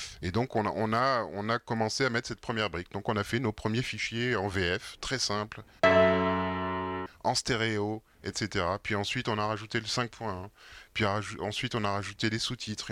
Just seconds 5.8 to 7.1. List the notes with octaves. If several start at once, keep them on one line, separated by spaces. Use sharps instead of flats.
F#2 A4 E5 A6